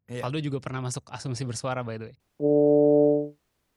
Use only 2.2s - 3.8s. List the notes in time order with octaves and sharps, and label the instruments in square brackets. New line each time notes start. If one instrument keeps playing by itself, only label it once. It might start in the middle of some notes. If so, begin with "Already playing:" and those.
[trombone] D3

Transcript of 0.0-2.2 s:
Iya. Valdo juga pernah masuk asumsi bersuara by the way.